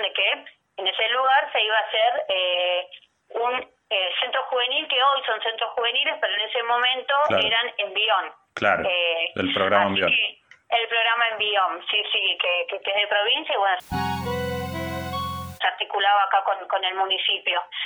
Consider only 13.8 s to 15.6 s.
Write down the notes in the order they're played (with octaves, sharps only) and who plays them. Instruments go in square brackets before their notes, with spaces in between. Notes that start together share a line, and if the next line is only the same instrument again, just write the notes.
[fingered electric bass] F2 C3 G3 [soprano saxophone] F#5 [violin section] G#5 A#5 C#6
[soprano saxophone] B4 [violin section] C5 F#5
[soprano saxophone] E4
C#6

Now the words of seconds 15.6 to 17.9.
se articulaba acá con, con el municipio.